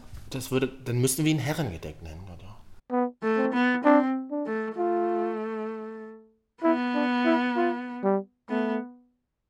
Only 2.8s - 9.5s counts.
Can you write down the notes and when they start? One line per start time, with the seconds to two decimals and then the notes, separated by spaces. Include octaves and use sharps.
2.91 B3
3.23 A3
3.37 C4
3.53 B3
3.84 C4 D4
4.31 D4
4.46 A3
4.77 A3 F4
6.63 B3 E4
6.94 D4
7.26 E4
7.56 F4
8.04 G3
8.50 A3 B3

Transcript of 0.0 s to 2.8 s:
das würde, dann müssten wir ihn Herrengedeck nennen, oder?